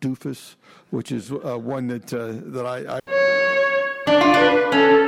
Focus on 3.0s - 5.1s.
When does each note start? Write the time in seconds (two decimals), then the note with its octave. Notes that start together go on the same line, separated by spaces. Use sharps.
3.11 C#5
4.07 D4 D5
4.21 F4
4.34 D4
4.40 B4
4.72 C#4 A4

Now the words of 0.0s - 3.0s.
Doofus, which is uh, one that uh, that I,